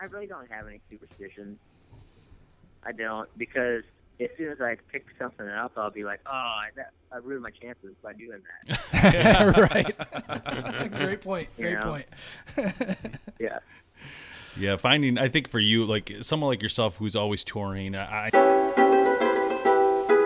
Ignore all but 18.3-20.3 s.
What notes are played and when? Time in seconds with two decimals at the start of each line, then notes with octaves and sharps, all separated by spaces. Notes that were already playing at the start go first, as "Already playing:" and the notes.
18.33 C#4 E4 G4 B4 C#5
18.77 C#4 E4 G4 B4 C5
18.92 C5
19.06 B4
19.20 E4 G4 B4 C5
19.36 B4
19.50 C5
19.65 E4 G4 B4
20.09 E4 G#4 B4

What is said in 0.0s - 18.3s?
I really don't have any superstitions. I don't because as soon as I pick something up, I'll be like, oh, I, that, I ruined my chances by doing that. right. great point. Great You know? point. yeah. Yeah, finding I think for you, like someone like yourself who's always touring, I, I